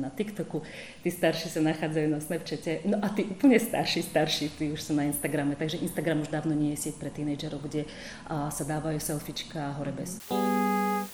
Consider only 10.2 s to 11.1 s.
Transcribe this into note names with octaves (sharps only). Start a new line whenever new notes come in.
G3 B3 G#4